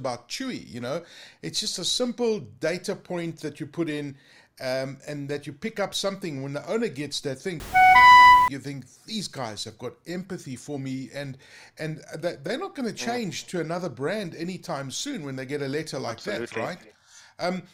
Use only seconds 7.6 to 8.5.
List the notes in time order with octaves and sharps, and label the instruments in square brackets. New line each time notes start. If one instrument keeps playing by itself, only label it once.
[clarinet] F#5
B5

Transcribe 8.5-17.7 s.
you think these guys have got empathy for me, and and they're not going to change to another brand anytime soon when they get a letter like Absolutely. that, right? Um,